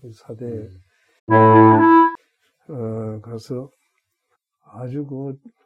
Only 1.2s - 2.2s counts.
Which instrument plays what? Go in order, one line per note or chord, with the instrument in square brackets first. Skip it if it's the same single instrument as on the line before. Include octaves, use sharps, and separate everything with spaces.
[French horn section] A2 [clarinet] E4
[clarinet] E4
D4
E4